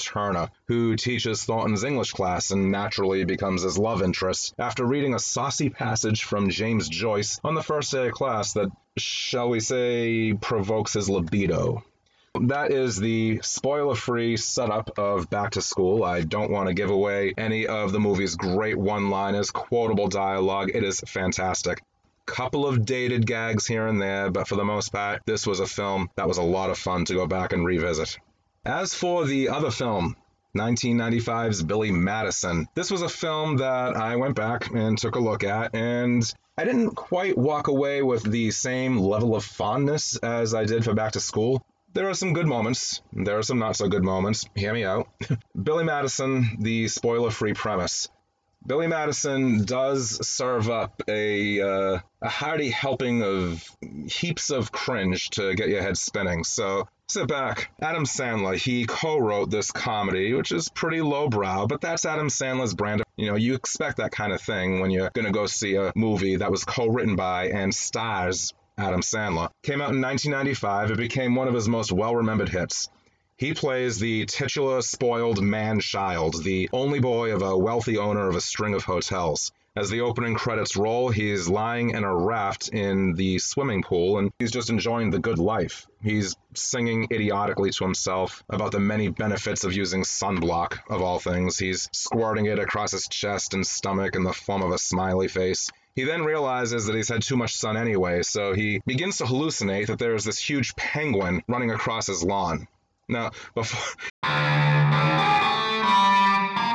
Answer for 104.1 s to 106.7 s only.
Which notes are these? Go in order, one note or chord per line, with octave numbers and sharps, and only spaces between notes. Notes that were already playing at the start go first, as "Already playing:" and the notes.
D2
D#2
G4 G#4
A3
G3
A#3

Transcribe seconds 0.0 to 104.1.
Turner, who teaches Thornton's English class and naturally becomes his love interest after reading a saucy passage from James Joyce on the first day of class that, shall we say, provokes his libido. That is the spoiler free setup of Back to School. I don't want to give away any of the movie's great one liners, quotable dialogue. It is fantastic. Couple of dated gags here and there, but for the most part, this was a film that was a lot of fun to go back and revisit. As for the other film, 1995's Billy Madison, this was a film that I went back and took a look at, and I didn't quite walk away with the same level of fondness as I did for Back to School. There are some good moments, there are some not so good moments. Hear me out. Billy Madison, the spoiler free premise. Billy Madison does serve up a uh, a hearty helping of heaps of cringe to get your head spinning. So sit back. Adam Sandler, he co-wrote this comedy, which is pretty lowbrow, but that's Adam Sandler's brand. Of, you know, you expect that kind of thing when you're gonna go see a movie that was co-written by and stars Adam Sandler. Came out in 1995. It became one of his most well-remembered hits. He plays the titular spoiled man child, the only boy of a wealthy owner of a string of hotels. As the opening credits roll, he's lying in a raft in the swimming pool and he's just enjoying the good life. He's singing idiotically to himself about the many benefits of using sunblock, of all things. He's squirting it across his chest and stomach in the form of a smiley face. He then realizes that he's had too much sun anyway, so he begins to hallucinate that there is this huge penguin running across his lawn. Now, before,